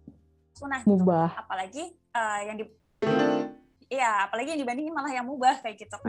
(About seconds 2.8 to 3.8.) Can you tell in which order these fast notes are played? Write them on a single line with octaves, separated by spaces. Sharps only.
A3 D#3 C4 F4 D4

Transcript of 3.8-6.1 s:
ya apalagi yang dibandingin malah yang mubah kayak gitu kan.